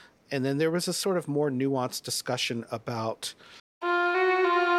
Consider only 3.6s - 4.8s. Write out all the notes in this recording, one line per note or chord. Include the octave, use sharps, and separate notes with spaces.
F4
F#4
F4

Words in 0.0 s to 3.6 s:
and then there was a sort of more nuanced discussion about